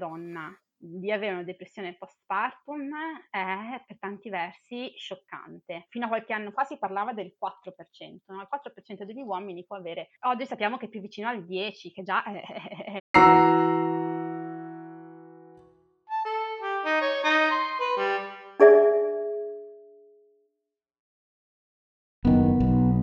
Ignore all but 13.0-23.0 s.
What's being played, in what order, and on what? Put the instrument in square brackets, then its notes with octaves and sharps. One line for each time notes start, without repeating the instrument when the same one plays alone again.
[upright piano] E3 F#4 A#5 E6 C7
[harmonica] A5
A4
G4
D#4
C#5
D#4
C6
B4
G3
[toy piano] D4 G#4 D5 E5
[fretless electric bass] F#1 D#3 [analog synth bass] B3
[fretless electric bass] B1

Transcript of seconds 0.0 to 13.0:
donna di avere una depressione postpartum è per tanti versi scioccante. Fino a qualche anno fa si parlava del 4%, no? il 4% degli uomini può avere, oggi sappiamo che è più vicino al 10%, che già è,